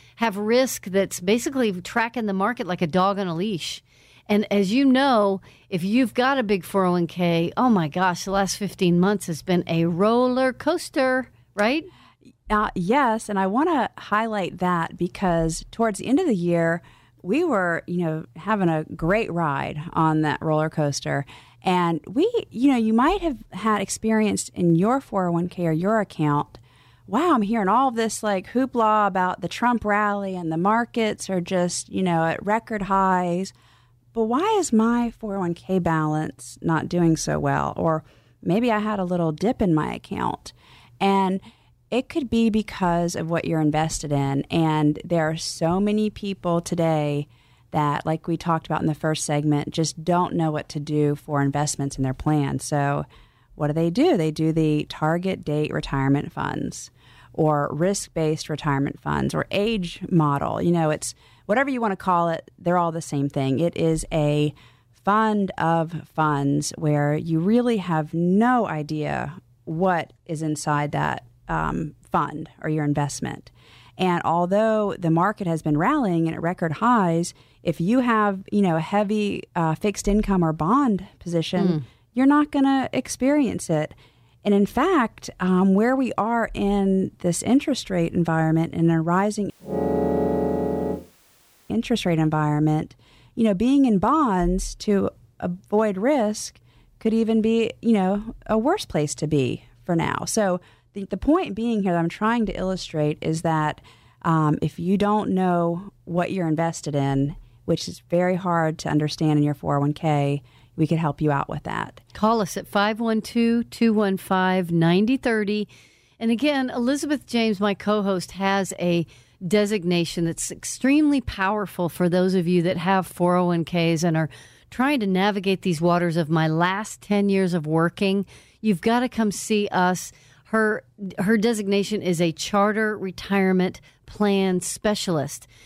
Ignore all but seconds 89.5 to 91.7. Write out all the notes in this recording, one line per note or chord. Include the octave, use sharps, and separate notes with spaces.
E2 D3 F3 F#3 G#3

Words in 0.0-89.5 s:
have risk that's basically tracking the market like a dog on a leash. And as you know, if you've got a big 401k, oh my gosh, the last 15 months has been a roller coaster, right? Uh, yes, and I want to highlight that because towards the end of the year, we were, you know, having a great ride on that roller coaster. And we, you know, you might have had experienced in your 401k or your account, wow, I'm hearing all this like hoopla about the Trump rally and the markets are just, you know, at record highs. But why is my 401k balance not doing so well? Or maybe I had a little dip in my account. And it could be because of what you're invested in. And there are so many people today that, like we talked about in the first segment, just don't know what to do for investments in their plan. So, what do they do? They do the target date retirement funds or risk based retirement funds or age model. You know, it's whatever you want to call it, they're all the same thing. It is a fund of funds where you really have no idea what is inside that um, fund or your investment. And although the market has been rallying and at record highs, if you have you know a heavy uh, fixed income or bond position, mm. you're not going to experience it. And in fact, um, where we are in this interest rate environment, in a rising